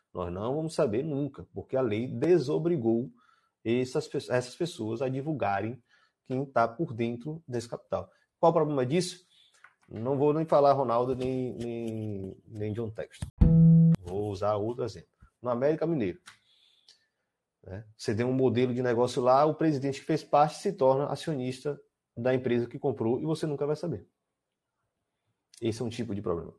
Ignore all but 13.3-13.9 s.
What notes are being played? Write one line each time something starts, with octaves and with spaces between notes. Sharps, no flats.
E3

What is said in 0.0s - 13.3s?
nós não vamos saber nunca, porque a lei desobrigou essas, essas pessoas a divulgarem quem está por dentro desse capital. Qual o problema disso? Não vou nem falar Ronaldo nem, nem, nem John Texton.